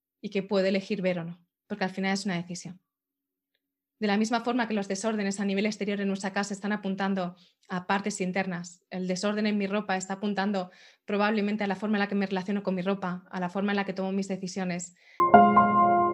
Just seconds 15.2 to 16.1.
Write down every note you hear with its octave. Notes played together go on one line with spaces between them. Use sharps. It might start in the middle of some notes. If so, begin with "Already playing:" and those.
Already playing: F3 C6
G#3 F5
C6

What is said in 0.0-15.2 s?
y que puede elegir ver o no, porque al final es una decisión. De la misma forma que los desórdenes a nivel exterior en nuestra casa están apuntando a partes internas, el desorden en mi ropa está apuntando probablemente a la forma en la que me relaciono con mi ropa, a la forma en la que tomo mis decisiones,